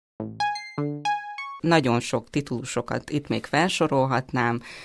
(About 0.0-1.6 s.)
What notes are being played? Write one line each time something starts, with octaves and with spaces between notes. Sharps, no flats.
A1
G#5
C7
D3
G#5
C#6